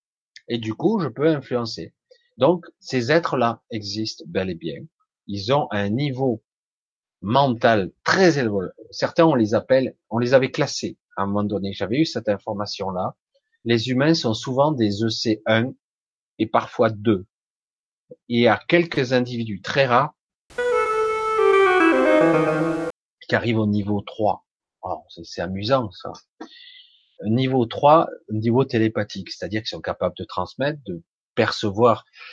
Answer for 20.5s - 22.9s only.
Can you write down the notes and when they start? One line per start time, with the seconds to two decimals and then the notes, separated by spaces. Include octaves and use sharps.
20.58 B4
20.72 A4
20.85 A4
21.39 G4
21.53 G4
21.66 F#4
21.80 E4
21.92 C4
22.06 D#4
22.20 E3
22.33 D#3
22.47 D#3
22.60 E3